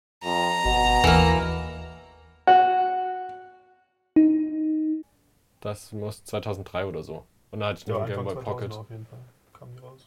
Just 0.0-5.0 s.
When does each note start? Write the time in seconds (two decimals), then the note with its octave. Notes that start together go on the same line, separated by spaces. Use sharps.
0.24 F2 A#5
0.65 G1 B2
1.04 D#2 E3 A#3
2.47 F#4
4.16 D#4